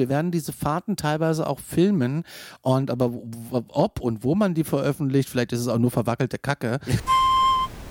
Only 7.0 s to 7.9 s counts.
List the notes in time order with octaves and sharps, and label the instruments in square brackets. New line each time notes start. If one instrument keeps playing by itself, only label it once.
[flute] C6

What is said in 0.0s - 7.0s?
Wir werden diese Fahrten teilweise auch filmen und aber ob und wo man die veröffentlicht, vielleicht ist es auch nur verwackelte Kacke